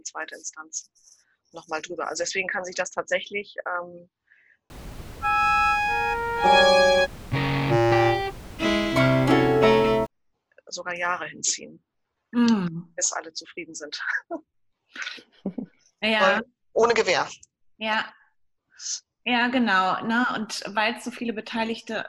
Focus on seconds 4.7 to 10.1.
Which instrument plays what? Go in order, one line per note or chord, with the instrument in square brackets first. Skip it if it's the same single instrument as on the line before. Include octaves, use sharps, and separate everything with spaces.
[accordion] G#5 [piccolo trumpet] E6
[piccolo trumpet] A#4
[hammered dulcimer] F#3 G3 [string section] G#5 [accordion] D6
[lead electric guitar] C#3 A#4
[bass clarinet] A#2
[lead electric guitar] G4
[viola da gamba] G#3 E4
[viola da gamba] C3 [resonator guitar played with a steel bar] G3 E4 [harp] C#6 F6
[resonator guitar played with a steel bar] C#4 F#4 [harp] D4 E4 A4
[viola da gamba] A3 [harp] C#5 E5 A#5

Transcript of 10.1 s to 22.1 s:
sogar Jahre hinziehen, mhm. bis alle zufrieden sind. Ja. Und ohne Gewehr. Ja. Ja, genau. Ne? Und weil es so viele Beteiligte